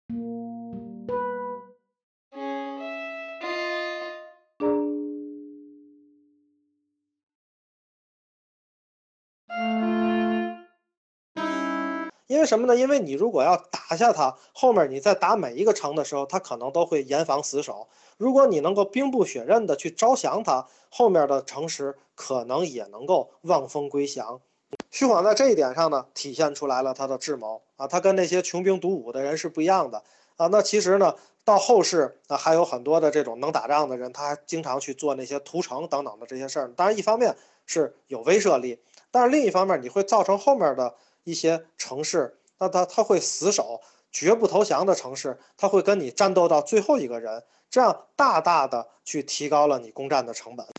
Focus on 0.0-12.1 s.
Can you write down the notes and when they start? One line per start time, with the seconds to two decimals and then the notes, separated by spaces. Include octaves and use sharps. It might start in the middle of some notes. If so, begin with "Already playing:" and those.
0.10 A#3
0.73 G3
1.09 B4
2.34 C#4 G#4
2.79 E5
3.42 F4 D#5
4.60 D4 G#4 D5 A#5
9.51 A3 F5
9.79 F4
11.37 G3 C#4 D#4 E4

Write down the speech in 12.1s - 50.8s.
因为什么呢？因为你如果要打下他，后面你在打每一个城的时候，他可能都会严防死守。如果你能够兵不血刃的去招降他，后面的城池可能也能够望风归降。徐晃在这一点上呢，体现出来了他的智谋啊，他跟那些穷兵黩武的人是不一样的啊。那其实呢，到后世啊，还有很多的这种能打仗的人，他还经常去做那些屠城等等的这些事儿。当然，一方面是有威慑力，但是另一方面，你会造成后面的一些城市，那他他会死守。绝不投降的城市，他会跟你战斗到最后一个人，这样大大的去提高了你攻占的成本。